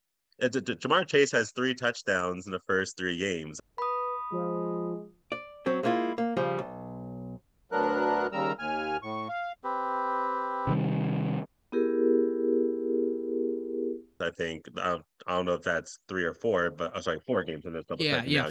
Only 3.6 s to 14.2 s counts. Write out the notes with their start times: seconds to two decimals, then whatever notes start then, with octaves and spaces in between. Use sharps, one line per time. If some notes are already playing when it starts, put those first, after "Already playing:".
3.78 B4 B5 D#6
4.32 F3 G#3
5.32 D5
5.66 F#3 C4 C#4
5.83 G#3 A#3 C#4 E4 F4
6.18 A#3
6.37 C#3 F3 G3
6.59 B1
7.72 D2 F#3 B3 D4 A#4 F#6
8.32 D#2 C#3 G3 A#4 A#5 E6
8.59 D#2 G#5 F6
9.02 A2 C#6
9.29 F5
9.64 C4 G4 B4
10.67 C3 D#3 G3
11.72 B3 E4 G4 G#4 A#4